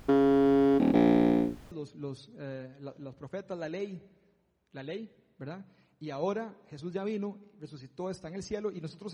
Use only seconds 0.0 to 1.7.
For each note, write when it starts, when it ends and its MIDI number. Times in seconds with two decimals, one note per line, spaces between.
0.08 0.79 49
0.79 0.92 27
0.93 1.48 34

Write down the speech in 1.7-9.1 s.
los, los, eh, los profetas, la ley, la ley, ¿verdad? Y ahora Jesús ya vino, resucitó, está en el cielo y nosotros